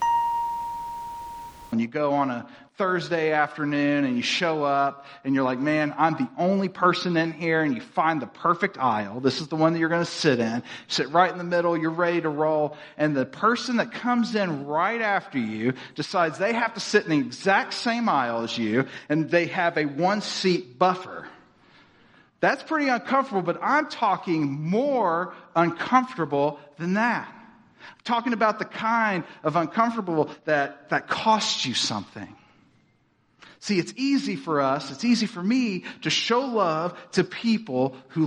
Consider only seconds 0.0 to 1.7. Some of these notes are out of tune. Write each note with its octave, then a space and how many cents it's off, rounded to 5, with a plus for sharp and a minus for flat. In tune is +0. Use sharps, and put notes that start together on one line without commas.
A#5 +10